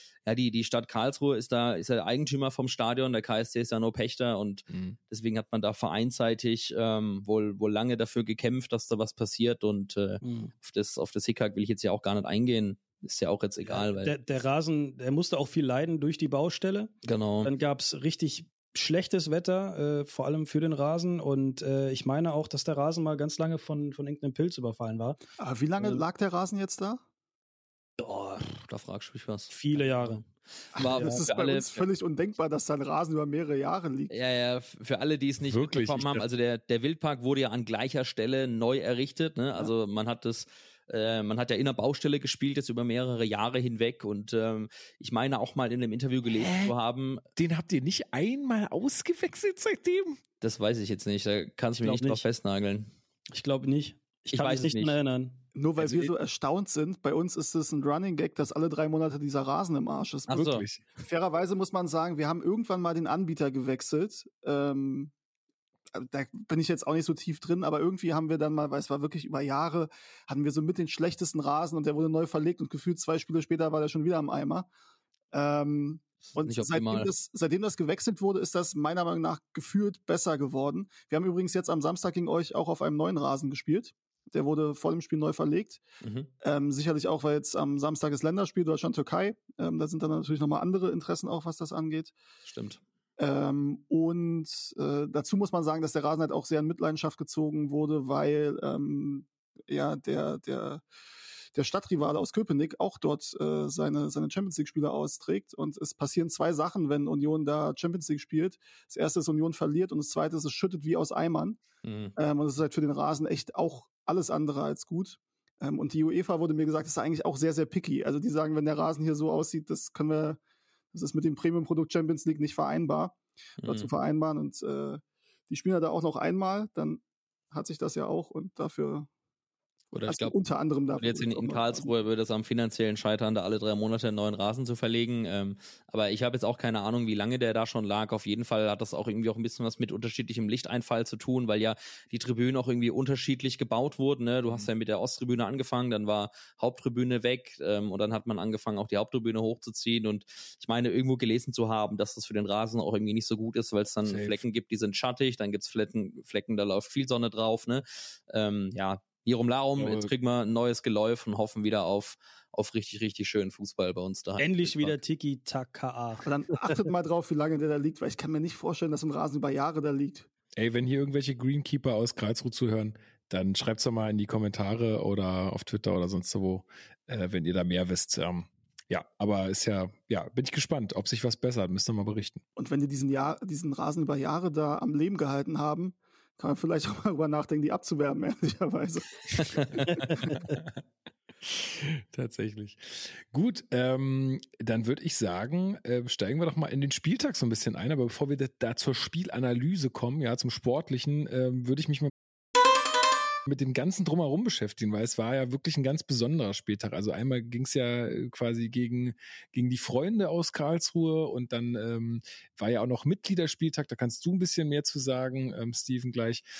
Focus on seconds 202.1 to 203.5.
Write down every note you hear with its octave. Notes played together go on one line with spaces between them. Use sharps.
B4
C5
D5
D#5
B4
C5
D5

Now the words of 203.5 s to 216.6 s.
mit dem ganzen Drumherum beschäftigen, weil es war ja wirklich ein ganz besonderer Spieltag. Also einmal ging es ja äh, quasi gegen, gegen die Freunde aus Karlsruhe und dann ähm, war ja auch noch Mitgliederspieltag. Da kannst du ein bisschen mehr zu sagen, ähm, Steven, gleich.